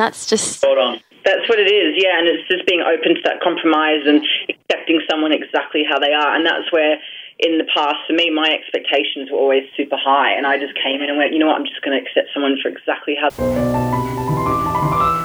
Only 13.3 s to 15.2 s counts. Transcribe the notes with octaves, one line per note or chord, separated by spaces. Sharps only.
B1 C5
B2 D5
B2 A5
C3 B5
C3
A5
E3 B5
C6
A1 D6
A1 A5
B5
E3 C6
D6
E6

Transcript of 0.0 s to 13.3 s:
that's just hold on. That's what it is, yeah, and it's just being open to that compromise and accepting someone exactly how they are, and that's where. In the past, for me, my expectations were always super high, and I just came in and went, you know what, I'm just going to accept someone for exactly how